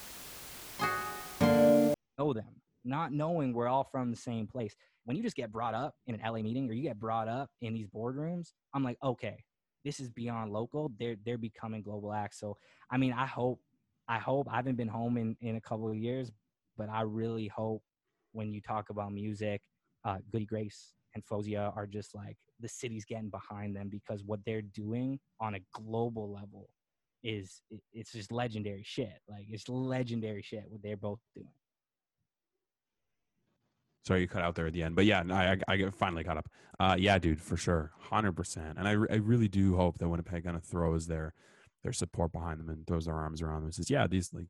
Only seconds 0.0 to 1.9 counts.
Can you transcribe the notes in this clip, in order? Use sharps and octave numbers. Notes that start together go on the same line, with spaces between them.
F#4 G#4 C6
D3 A#3 D4 C6